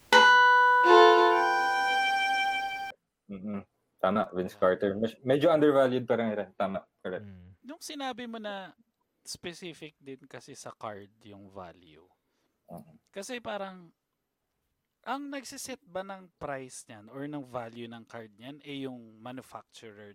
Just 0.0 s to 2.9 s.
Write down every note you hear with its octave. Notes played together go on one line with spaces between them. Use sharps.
B4
F4 A4
G5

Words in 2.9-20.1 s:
Mm-mm. Tama, Vince Carter. Mas- Medyo undervalued pa rin. Tama, correct. Mm. Yung sinabi mo na specific din kasi sa card yung value. Mhm. Kasi parang ang nagsiset ba ng price niyan or ng value ng card niyan eh yung manufacturer